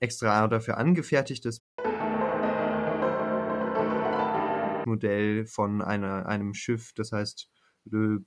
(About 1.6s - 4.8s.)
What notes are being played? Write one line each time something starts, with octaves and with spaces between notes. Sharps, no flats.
B4
E2 A4
D#3 A3
E2
C5
D#3 A3 B4
E2 D#5
D#3 A3
E2
D#3 A3
F#2 C5
D#3 A3
F#2
D#3 A3 C5
F#2 B4
D#3 A3 A4
F#2 B4
D#3 A3 F#5
B5
A1 A5
G2 D#3 G3
A1
D#3 G3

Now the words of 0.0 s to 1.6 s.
extra dafür angefertigtes